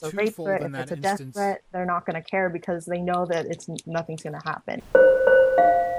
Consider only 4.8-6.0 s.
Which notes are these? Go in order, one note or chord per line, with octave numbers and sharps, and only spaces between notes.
C5
C5
F5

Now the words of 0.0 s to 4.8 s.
a rape threat, if it's a death instance. threat. They're not going to care because they know that it's nothing's going to happen.